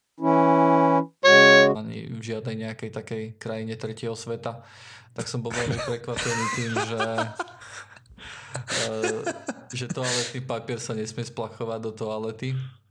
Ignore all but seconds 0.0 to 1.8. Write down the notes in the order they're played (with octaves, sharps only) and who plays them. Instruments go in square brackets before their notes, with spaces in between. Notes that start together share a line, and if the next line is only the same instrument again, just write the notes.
[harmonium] E3 C#4 E4
[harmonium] C#3 G#3 F#4 [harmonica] C#5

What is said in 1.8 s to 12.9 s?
ani v žiadnej nejakej takej krajine tretieho sveta, tak som bol veľmi prekvapený tým, že uh, že toaletný papier sa nesmie splachovať do toalety